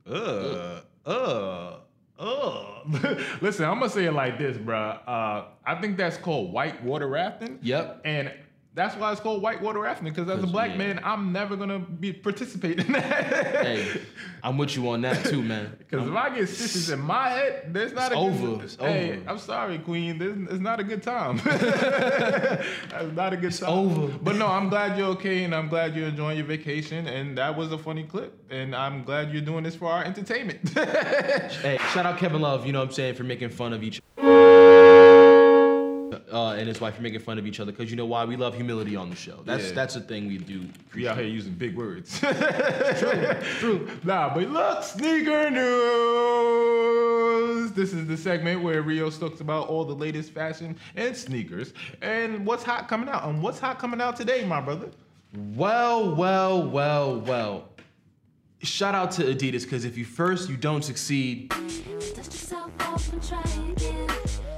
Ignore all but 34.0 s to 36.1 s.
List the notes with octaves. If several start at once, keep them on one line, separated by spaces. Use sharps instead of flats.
C#4 A#4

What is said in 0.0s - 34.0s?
Uh, uh, uh. Listen, I'm gonna say it like this, bruh. Uh, I think that's called white water rafting. Yep. And that's why it's called whitewater rafting. Because as a black yeah. man, I'm never gonna be participating in that. Hey, I'm with you on that too, man. Because if I get stitches in my head, there's not It's a good, over. It's hey, over. I'm sorry, Queen. This it's not a good time. That's not a good time. over. But no, I'm glad you're okay, and I'm glad you're enjoying your vacation. And that was a funny clip. And I'm glad you're doing this for our entertainment. Hey, shout out Kevin Love, you know what I'm saying, for making fun of each